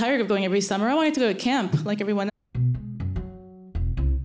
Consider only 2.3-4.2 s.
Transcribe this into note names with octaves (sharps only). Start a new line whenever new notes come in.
B2
G#3
F#2
F#3
E1
C2